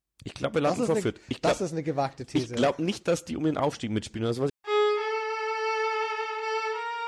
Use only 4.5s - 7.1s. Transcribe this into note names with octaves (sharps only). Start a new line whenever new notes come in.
G#4
A4
A4
A#4